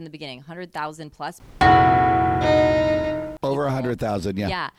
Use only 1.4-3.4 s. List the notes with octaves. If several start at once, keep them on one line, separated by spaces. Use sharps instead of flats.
F1 C2 F2 A#2 E4 F#4 G#4
D#4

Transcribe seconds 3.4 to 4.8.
people. Over 100,000, yeah. Yeah.